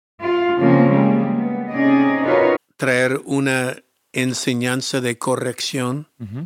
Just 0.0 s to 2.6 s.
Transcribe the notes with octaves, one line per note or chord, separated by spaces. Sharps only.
F4
C#3 F3 A#3 C4
G3 G#3 A#3
B3
C3 C#4 D#4 G#4 D5 D#5
D#4 F4 F#4 A#4 B4 C#5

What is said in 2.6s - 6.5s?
traer una enseñanza de corrección,